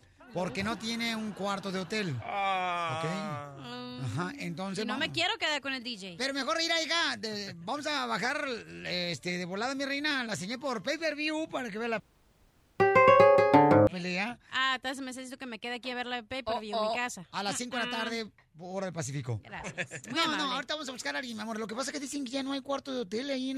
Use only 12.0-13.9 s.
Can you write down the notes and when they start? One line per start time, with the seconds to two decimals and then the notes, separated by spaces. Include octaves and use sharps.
12.80 G4
12.95 C5
13.08 C#5
13.20 G#4
13.38 G#4
13.54 D3
13.71 G#2